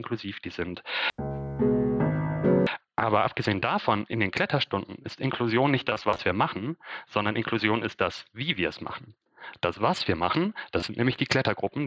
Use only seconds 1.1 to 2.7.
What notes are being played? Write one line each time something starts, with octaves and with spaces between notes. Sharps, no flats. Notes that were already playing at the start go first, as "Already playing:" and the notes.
C#2
B2 G#3
G#1
C#3 F#3 B3